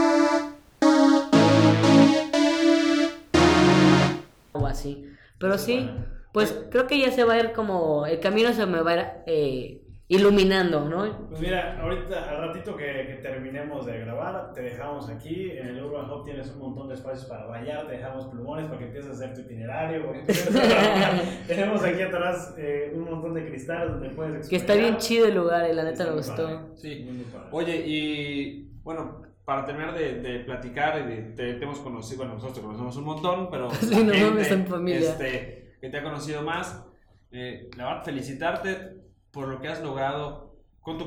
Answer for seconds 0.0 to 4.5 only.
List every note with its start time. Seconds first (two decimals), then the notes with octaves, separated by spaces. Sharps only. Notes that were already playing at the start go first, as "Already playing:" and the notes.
Already playing: D4 E4
0.82 C#4 D#4
1.33 A2 E3 C#4 D#4
1.83 C#4 D#4
2.33 D4 E4
3.34 E2 C#3 F#3 D#4 F4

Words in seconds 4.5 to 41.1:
o así. Pero sí, bueno. pues creo que ya se va a ir como, el camino se me va a ir eh, iluminando, ¿no? Pues mira, ahorita, al ratito que, que terminemos de grabar, te dejamos aquí. En el Urban Hub tienes un montón de espacios para rayar, te dejamos plumones para que empieces a hacer tu itinerario. Tenemos aquí atrás eh, un montón de cristales donde puedes Que está bien chido el lugar, y la neta me gustó. padre. Sí. Oye, y bueno, para terminar de, de platicar, y de- te, te hemos conocido, bueno, nosotros te conocemos un montón, pero Sí, no mames, en familia. este, que te ha conocido más, eh, la verdad, felicitarte por lo que has logrado con tu